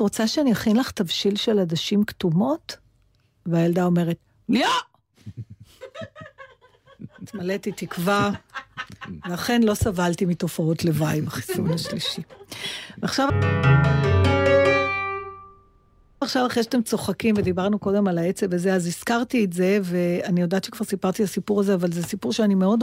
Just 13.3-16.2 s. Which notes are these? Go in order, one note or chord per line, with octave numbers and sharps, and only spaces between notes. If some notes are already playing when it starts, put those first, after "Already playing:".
Already playing: G2 C#3
E3
E2 C#3
A3
F#2 G3
C#4
C#5
G4